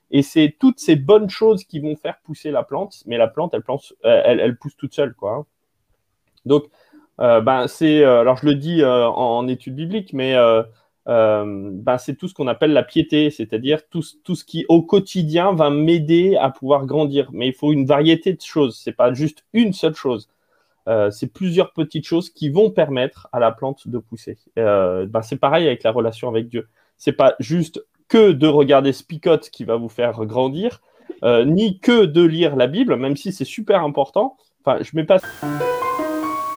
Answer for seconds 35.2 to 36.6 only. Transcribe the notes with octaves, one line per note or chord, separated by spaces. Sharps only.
G6
D3
B4
C6
D#4
C#6